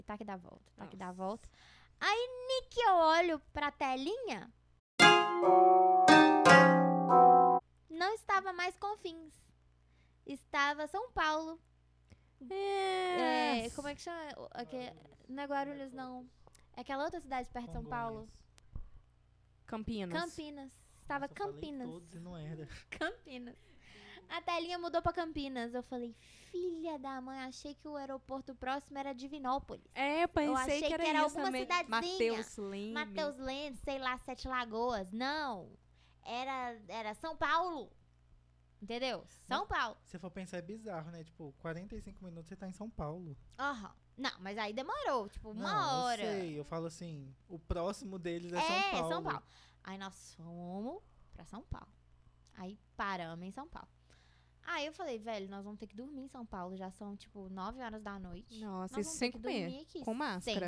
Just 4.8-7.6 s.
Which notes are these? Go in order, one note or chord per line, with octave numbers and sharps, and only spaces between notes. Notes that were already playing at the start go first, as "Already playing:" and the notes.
F4 G#4 F5 C6
F#3 C#5 D5
D#4 G4 A5
F3 C#4
B3 C4 F#4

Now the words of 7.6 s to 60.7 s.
não estava mais Confins. Estava São Paulo. É, como é que chama? Aque- não é Guarulhos, não. É aquela outra cidade perto de São Paulo. Campinas. Campinas. Estava Nossa, Campinas. todos e não era. Campinas. A telinha mudou pra Campinas. Eu falei, filha da mãe, achei que o aeroporto próximo era Divinópolis. É, eu pensei Eu achei que era, que era isso alguma também. cidadezinha. Mateus Leme. Mateus Lemos, sei lá, Sete Lagoas. Não. Era, era São Paulo. Entendeu? São Paulo. Se for pensar, é bizarro, né? Tipo, 45 minutos você tá em São Paulo. Aham. Não, mas aí demorou, tipo, uma não, hora. Eu sei, eu falo assim, o próximo deles é, É, São Paulo. São Paulo. Aí nós fomos pra São Paulo. Aí paramos em São Paulo. Aí eu falei, velho, nós vamos ter que dormir em São Paulo. Já são, tipo, 9 horas da noite. Nossa, nós isso sem comer. dormir aqui Com máscara.